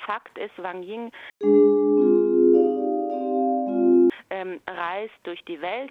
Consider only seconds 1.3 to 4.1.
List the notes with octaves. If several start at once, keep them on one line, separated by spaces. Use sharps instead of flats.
G#3 D4 G#4
C4 F4 G#4
D#4 G4 D5 F5
C4 G4 D5 F5
G#3 C4 F4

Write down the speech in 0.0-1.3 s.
Fakt ist, Wang Ying